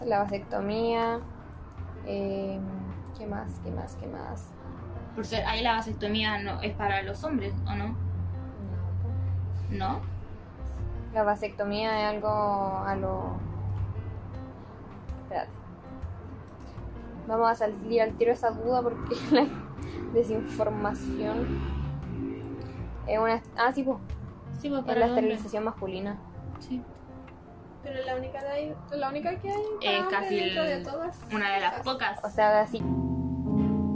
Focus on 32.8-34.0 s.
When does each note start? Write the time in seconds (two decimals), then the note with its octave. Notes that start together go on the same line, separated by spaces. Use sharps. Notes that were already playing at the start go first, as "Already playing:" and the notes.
Already playing: E2 C3 F3
33.46 F2 D3 G#3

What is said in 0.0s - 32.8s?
la vasectomía. eh, ¿Qué más? ¿Qué más? ¿Qué más? Por ser, ahí la vasectomía no es para los hombres, ¿o no? ¿No? La vasectomía es algo a lo. Espérate. Vamos a salir al tiro de esa duda porque la desinformación es una. Ah, sí, pues. Sí, pues Es para la los hombres. esterilización masculina. Sí. Pero la única, de ahí- la única que hay Es para casi dentro el- de todas. Una de las pocas. O sea, así